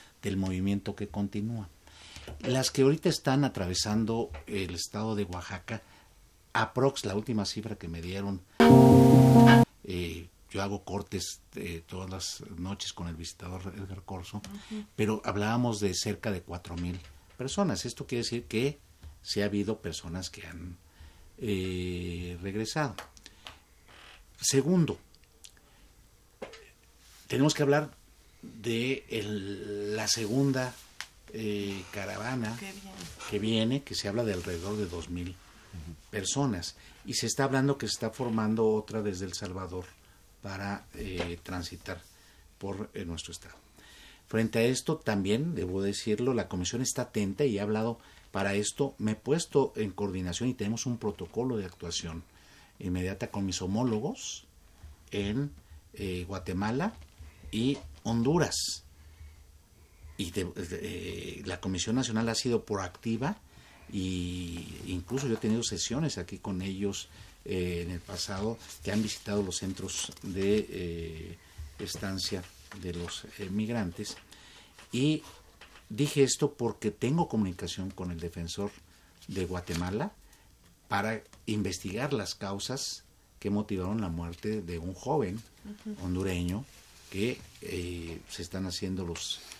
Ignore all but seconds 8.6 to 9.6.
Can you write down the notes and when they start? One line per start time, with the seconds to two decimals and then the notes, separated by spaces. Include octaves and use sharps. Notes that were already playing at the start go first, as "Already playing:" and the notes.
Already playing: A#3 G4
8.70 C3
8.92 C3
9.13 C3
9.35 A#3